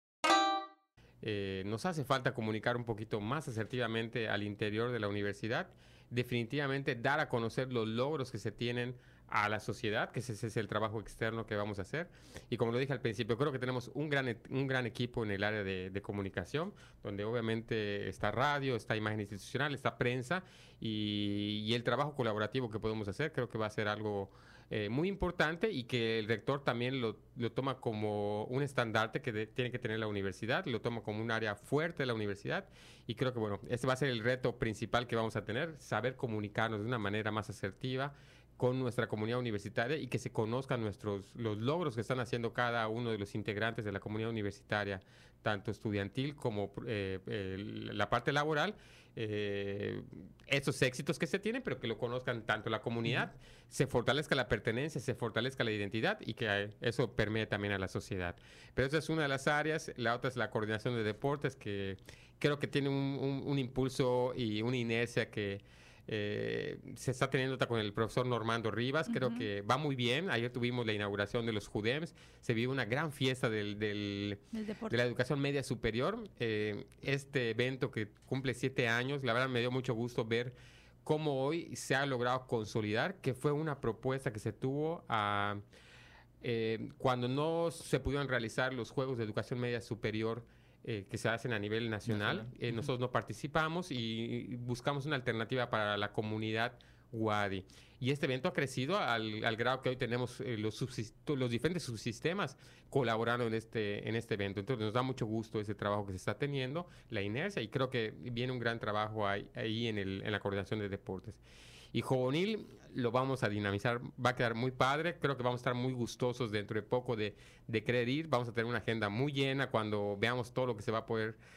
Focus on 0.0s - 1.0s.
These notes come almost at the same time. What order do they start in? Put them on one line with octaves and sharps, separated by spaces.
D#4 E4 G4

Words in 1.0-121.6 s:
Eh, nos hace falta comunicar un poquito más asertivamente al interior de la universidad. Definitivamente dar a conocer los logros que se tienen a la sociedad, que ese es el trabajo externo que vamos a hacer. Y como lo dije al principio, creo que tenemos un gran, e, un gran equipo en el área de, comunicación, donde obviamente está radio, está imagen institucional, está prensa y, el trabajo colaborativo que podemos hacer creo que va a ser algo eh, muy importante y que el rector también lo, toma como un estandarte que tiene que tener la universidad, lo toma como un área fuerte de la universidad y creo que bueno, este va a ser el reto principal que vamos a tener, saber comunicarnos de una manera más asertiva, con nuestra comunidad universitaria y que se conozcan nuestros los logros que están haciendo cada uno de los integrantes de la comunidad universitaria, tanto estudiantil como eh, la parte laboral, eh, esos éxitos que se tienen, pero que lo conozcan tanto la comunidad, se fortalezca la pertenencia, se fortalezca la identidad y que eso permee también a la sociedad. Pero esa es una de las áreas, la otra es la coordinación de deportes, que creo que tiene un impulso y una inercia que eh, se está teniendo con el profesor Normando Rivas, creo que va muy bien. Ayer tuvimos la inauguración de los JUDEMS, se vive una gran fiesta del, de la educación media superior. Eh, este evento que cumple siete años, la verdad me dio mucho gusto ver cómo hoy se ha logrado consolidar, que fue una propuesta que se tuvo a, eh, cuando no se pudieron realizar los Juegos de Educación Media Superior eh, que se hacen a nivel nacional. Eh, nosotros no participamos y buscamos una alternativa para la comunidad Wadi. Y este evento ha crecido al, grado que hoy tenemos eh, los, los diferentes subsistemas colaborando en este, en este evento. Entonces nos da mucho gusto ese trabajo que se está teniendo, la inercia, y creo que viene un gran trabajo ahí, ahí en, el, en la coordinación de deportes. Y Juvenil lo vamos a dinamizar, va a quedar muy padre, creo que vamos a estar muy gustosos dentro de poco de, de querer ir, vamos a tener una agenda muy llena cuando veamos todo lo que se va a poder